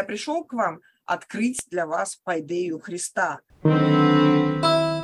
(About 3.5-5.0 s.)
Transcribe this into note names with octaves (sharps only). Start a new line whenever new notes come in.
D3 D#3 F#3 C4 B4
E4